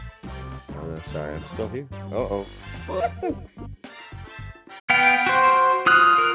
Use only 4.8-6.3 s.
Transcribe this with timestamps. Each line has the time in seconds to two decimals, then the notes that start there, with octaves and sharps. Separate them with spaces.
4.90 B3 F5 G5
5.27 F#4 C5
5.86 F4 D#6 F6 F#6
6.18 A#4